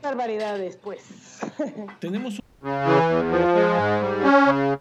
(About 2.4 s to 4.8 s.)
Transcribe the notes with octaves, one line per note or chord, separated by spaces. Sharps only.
C#3
E3
E2
F3
G#3
G#2
G3
C#4
C#3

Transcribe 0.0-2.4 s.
barbaridades, pues. tenemos